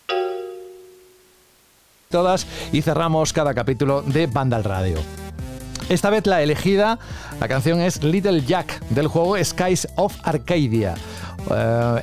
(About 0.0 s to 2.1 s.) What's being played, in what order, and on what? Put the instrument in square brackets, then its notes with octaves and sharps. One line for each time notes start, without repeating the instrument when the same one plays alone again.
[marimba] F#4 G4 A#4 C#5 F5 G5